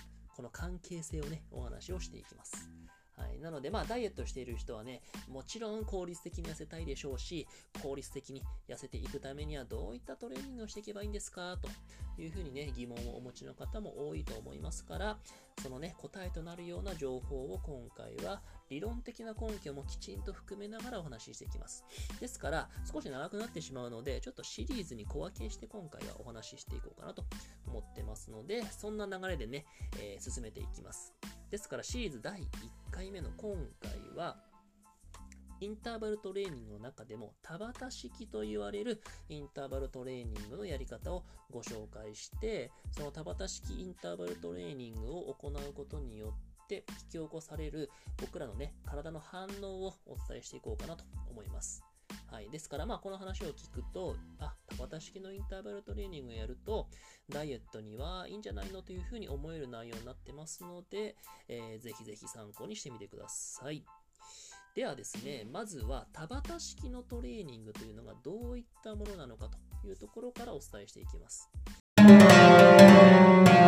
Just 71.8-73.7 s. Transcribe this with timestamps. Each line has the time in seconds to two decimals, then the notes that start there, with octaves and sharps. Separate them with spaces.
71.98 G#3
72.08 G3
72.20 F#3
72.29 F3
72.59 G3
72.79 G3
72.88 F#3
73.46 F3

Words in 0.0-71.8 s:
この関係性をねお話をしていきます。はい。なので、まあ、ダイエットしている人はね、もちろん効率的に痩せたいでしょうし、効率的に痩せていくためにはどういったトレーニングをしていけばいいんですかというふうにね、疑問をお持ちの方も多いと思いますから、そのね、答えとなるような情報を今回は理論的な根拠もきちんと含めながらお話ししていきます。ですから、少し長くなってしまうので、ちょっとシリーズに小分けして今回はお話ししていこうかなと思ってますので、そんな流れでね、えー、進めていきます。ですからシリーズ第1 回目の今回は、インターバルトレーニングの中でも田畑式と言われるインターバルトレーニングのやり方をご紹介してその田畑式インターバルトレーニングを行うことによって引き起こされる僕らのね体の反応をお伝えしていこうかなと思います。はい。ですから、まあ、この話を聞くと、あ、田畑式のインターバルトレーニングをやると、ダイエットにはいいんじゃないのというふうに思える内容になってますので、えー、ぜひぜひ参考にしてみてください。ではですね、まずは田畑式のトレーニングというのがどういったものなのかというところからお伝えしていきます。